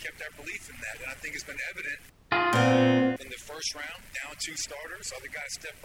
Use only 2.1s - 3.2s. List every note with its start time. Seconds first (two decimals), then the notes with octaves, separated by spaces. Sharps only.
2.32 F4 G#4
2.53 A#2 B3 C4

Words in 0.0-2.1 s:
kept our belief in that. And I think it's been evident